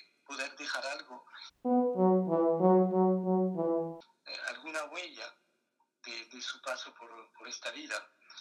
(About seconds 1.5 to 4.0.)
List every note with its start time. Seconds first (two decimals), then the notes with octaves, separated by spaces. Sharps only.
1.65 B3
1.96 F#3
2.29 E3
2.60 F#3
2.92 F#3
3.25 F#3
3.56 E3